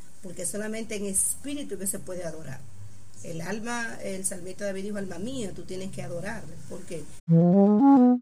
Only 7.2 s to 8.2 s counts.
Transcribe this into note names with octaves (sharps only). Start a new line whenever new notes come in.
E3
F3
G3
G#3
C#4
B3